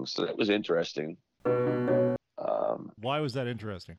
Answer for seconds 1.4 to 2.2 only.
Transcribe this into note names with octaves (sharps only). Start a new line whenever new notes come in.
B2 B4
B2
B2 C#5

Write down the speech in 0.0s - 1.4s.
So that was interesting.